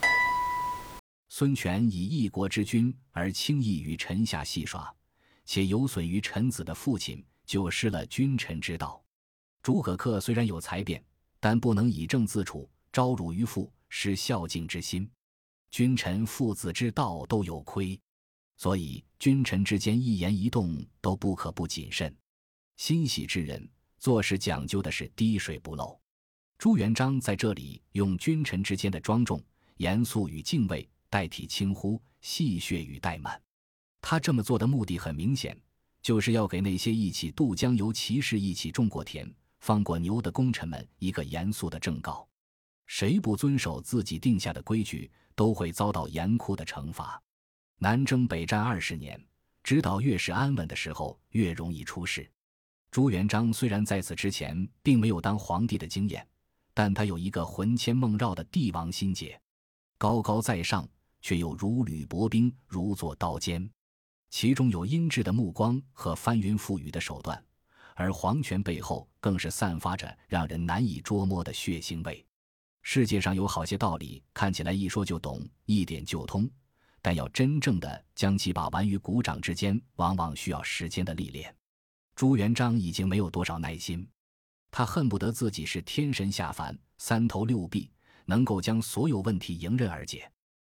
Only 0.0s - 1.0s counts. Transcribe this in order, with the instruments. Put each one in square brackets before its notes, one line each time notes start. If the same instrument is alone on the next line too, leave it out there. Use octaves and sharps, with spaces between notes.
[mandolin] B5